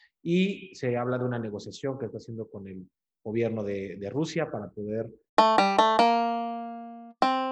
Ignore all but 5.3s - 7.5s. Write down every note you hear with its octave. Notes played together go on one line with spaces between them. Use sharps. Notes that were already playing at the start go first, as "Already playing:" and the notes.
A3
G3
A3
A#3
C4